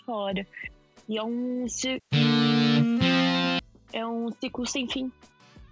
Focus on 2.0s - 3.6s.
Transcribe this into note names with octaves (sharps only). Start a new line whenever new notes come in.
D3 A#3
F3 C4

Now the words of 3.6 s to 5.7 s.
é um ciclo sem fim.